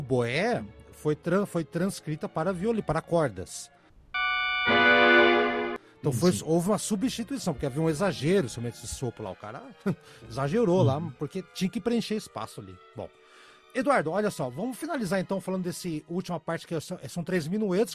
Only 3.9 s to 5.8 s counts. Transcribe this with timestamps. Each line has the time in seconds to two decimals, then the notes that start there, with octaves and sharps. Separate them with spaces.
4.14 F#5 D6
4.66 B3 F4 G#4 B4 D5